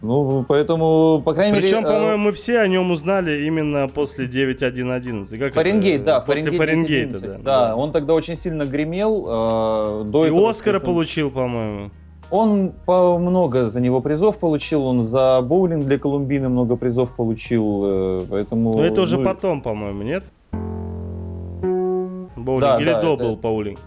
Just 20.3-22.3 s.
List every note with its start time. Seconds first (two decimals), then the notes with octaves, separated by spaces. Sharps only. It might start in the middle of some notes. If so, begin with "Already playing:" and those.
20.53 F2 A3
21.63 F#3 F#4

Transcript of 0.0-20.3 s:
Ну, поэтому, по крайней Причем, мере... э, по-моему, мы все о нем узнали именно после 9.1.11. Как Фаренгейт, это? да, После Фаренгейт Фаренгейта, 911. да. Да, он тогда очень сильно гремел. э, до И этого, Оскара он- получил, по-моему. Он много за него призов получил, он за боулинг для Колумбины много призов получил, э, поэтому... Но это уже ну, потом, по-моему, нет?